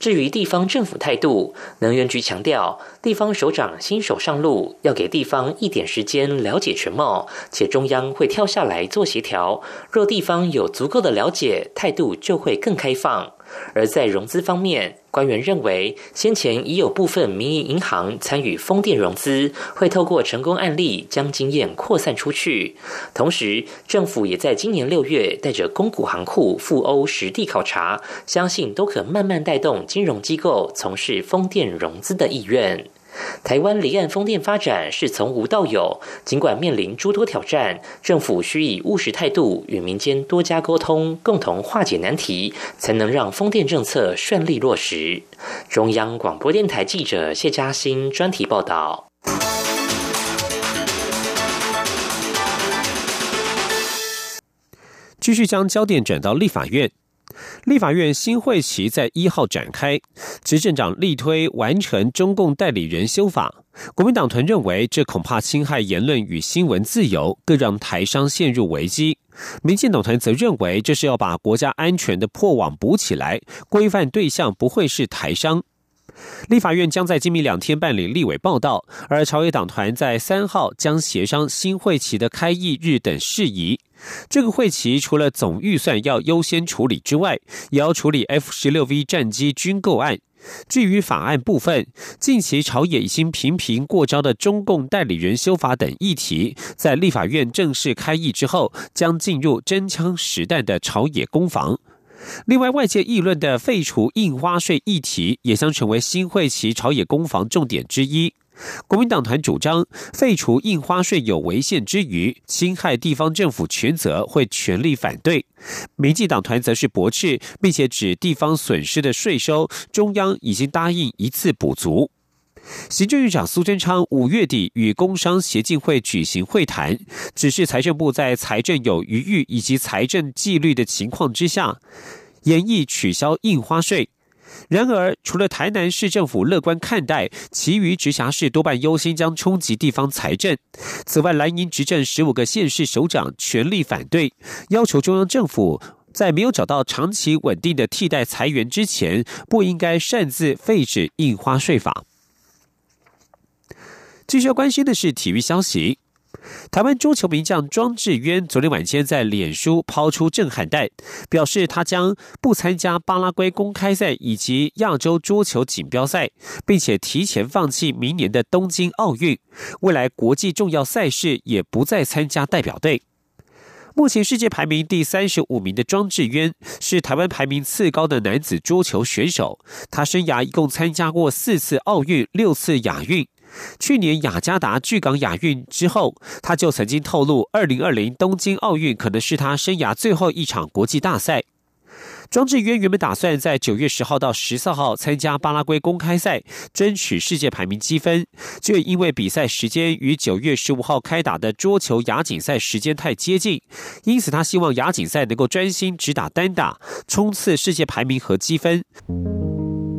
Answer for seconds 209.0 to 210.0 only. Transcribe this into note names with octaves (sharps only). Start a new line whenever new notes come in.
F2
G#3
D#3
D#4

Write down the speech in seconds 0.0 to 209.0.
至于地方政府态度，能源局强调，地方首长新手上路，要给地方一点时间了解全貌，且中央会跳下来做协调。若地方有足够的了解，态度就会更开放。而在融资方面，官员认为，先前已有部分民营银行参与风电融资，会透过成功案例将经验扩散出去。同时，政府也在今年六月带着公股行库赴欧实地考察，相信都可慢慢带动金融机构从事风电融资的意愿。台湾离岸风电发展是从无到有，尽管面临诸多挑战，政府需以务实态度与民间多加沟通，共同化解难题，才能让风电政策顺利落实。中央广播电台记者谢嘉欣专题报道。继续将焦点转到立法院。立法院新会期在一号展开，执政党力推完成中共代理人修法，国民党团认为这恐怕侵害言论与新闻自由，更让台商陷入危机。民进党团则认为这是要把国家安全的破网补起来，规范对象不会是台商。立法院将在今明两天办理立委报道，而朝野党团在三号将协商新会期的开议日等事宜。这个会期除了总预算要优先处理之外，也要处理 F 十六 V 战机军购案。至于法案部分，近期朝野已经频频过招的中共代理人修法等议题，在立法院正式开议之后，将进入真枪实弹的朝野攻防。另外，外界议论的废除印花税议题，也将成为新会期朝野攻防重点之一。国民党团主张废除印花税有违宪之余，侵害地方政府权责，会全力反对。民进党团则是驳斥，并且指地方损失的税收，中央已经答应一次补足。行政院长苏贞昌五月底与工商协进会举行会谈，指示财政部在财政有余裕以及财政纪律的情况之下，严议取消印花税。然而，除了台南市政府乐观看待，其余直辖市多半忧心将冲击地方财政。此外，蓝营执政十五个县市首长全力反对，要求中央政府在没有找到长期稳定的替代裁员之前，不应该擅自废止印花税法。继续要关心的是体育消息。台湾桌球名将庄智渊昨天晚间在脸书抛出震撼弹，表示他将不参加巴拉圭公开赛以及亚洲桌球锦标赛，并且提前放弃明年的东京奥运，未来国际重要赛事也不再参加代表队。目前世界排名第三十五名的庄智渊是台湾排名次高的男子桌球选手，他生涯一共参加过四次奥运、六次亚运。去年雅加达巨港亚运之后，他就曾经透露，二零二零东京奥运可能是他生涯最后一场国际大赛。庄智渊原本打算在九月十号到十四号参加巴拉圭公开赛，争取世界排名积分，却因为比赛时间与九月十五号开打的桌球亚锦赛时间太接近，因此他希望亚锦赛能够专心只打单打，冲刺世界排名和积分，